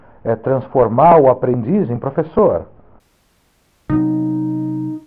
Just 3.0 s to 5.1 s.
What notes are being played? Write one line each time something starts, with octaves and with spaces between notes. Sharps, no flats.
C3 F#3 B3 D#4